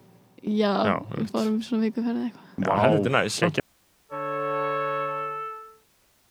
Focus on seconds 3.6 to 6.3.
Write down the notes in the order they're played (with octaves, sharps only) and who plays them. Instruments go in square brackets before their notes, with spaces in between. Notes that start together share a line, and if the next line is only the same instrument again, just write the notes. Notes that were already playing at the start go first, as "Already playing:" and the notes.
[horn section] D3 C#5 [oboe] A4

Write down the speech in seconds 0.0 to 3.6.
Já, Já, við fórum svona viku fyrir eitthvað. Já, helviti næs samt.